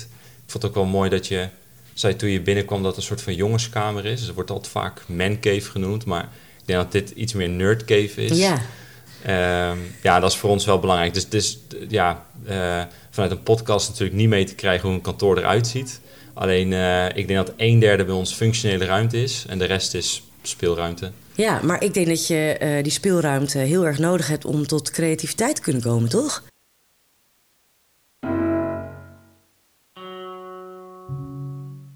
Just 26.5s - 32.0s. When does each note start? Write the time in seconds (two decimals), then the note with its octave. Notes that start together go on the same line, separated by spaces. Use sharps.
28.23 F#1 E4
29.97 F#3
31.09 C#3